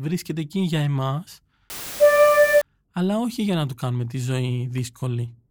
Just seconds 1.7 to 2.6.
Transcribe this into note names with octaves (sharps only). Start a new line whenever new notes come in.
D5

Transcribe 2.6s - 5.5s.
αλλά όχι για να του κάνουμε τη ζωή δύσκολη.